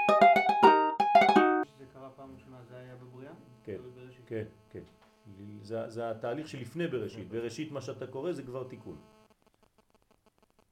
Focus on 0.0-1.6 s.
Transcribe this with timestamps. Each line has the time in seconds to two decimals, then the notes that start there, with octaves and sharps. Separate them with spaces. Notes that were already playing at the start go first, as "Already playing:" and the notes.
Already playing: G#5
0.09 D#5
0.21 F5
0.36 F#5
0.49 G#5
0.63 F#4 A#4 A#5
0.67 D#4
1.00 G#5
1.15 F5
1.21 F#5
1.29 G#5
1.36 D#4 F#4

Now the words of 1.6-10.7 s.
שזה קרה פעם ראשונה, זה היה בבריאה? כן, כן, כן. זה, זה התהליך שלפני בראשית. בראשית מה שאתה קורא זה כבר תיקון.